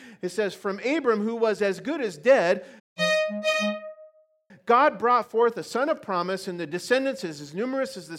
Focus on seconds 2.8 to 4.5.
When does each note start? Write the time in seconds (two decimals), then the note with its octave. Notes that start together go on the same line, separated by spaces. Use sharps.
2.99 F3 D#5
3.30 G#3
3.45 D#5
3.61 G#3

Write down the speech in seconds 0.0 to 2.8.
it says, from Abram, who was as good as dead,